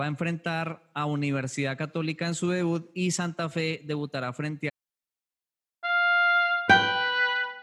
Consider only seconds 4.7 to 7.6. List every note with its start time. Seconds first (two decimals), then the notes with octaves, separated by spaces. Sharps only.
5.84 F5
6.69 B4 G5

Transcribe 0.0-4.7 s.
va a enfrentar a Universidad Católica en su debut y Santa Fe debutará frente